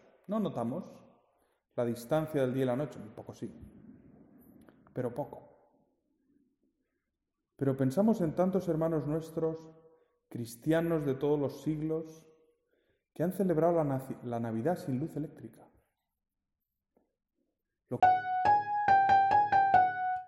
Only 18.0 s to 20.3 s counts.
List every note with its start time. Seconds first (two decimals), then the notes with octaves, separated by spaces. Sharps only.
18.03 F#5
18.45 G#5
18.88 G5
19.09 G5
19.31 G#5
19.52 G5
19.74 F#5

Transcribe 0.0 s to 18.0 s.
no notamos la distancia del día y la noche, un poco sí, pero poco. Pero pensamos en tantos hermanos nuestros, cristianos de todos los siglos, que han celebrado la, Navidad sin luz eléctrica. Lo